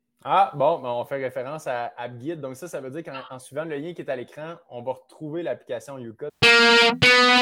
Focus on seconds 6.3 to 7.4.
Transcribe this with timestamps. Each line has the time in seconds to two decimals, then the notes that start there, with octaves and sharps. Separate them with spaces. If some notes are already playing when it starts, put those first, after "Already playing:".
6.43 A#3
7.03 B3